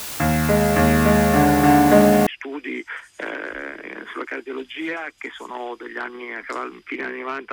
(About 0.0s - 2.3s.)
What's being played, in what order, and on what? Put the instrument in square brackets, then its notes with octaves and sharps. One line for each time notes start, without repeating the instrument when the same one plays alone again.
[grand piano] D#2
G#3
D#2
G#3
D3
D3
G#3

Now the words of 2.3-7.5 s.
studi eh, sulla cardiologia che sono degli anni, fine anni 90,